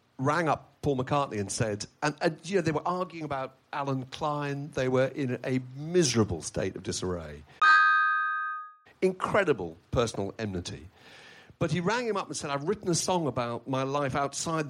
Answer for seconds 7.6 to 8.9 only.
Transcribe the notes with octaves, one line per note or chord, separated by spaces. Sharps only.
D#6 G6 G#6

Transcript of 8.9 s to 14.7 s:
incredible personal enmity. But he rang him up and said, I've written a song about my life outside